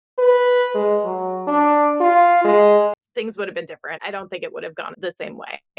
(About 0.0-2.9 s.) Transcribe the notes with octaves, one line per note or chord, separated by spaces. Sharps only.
B4
G#3
F#3
D4
F4
G#3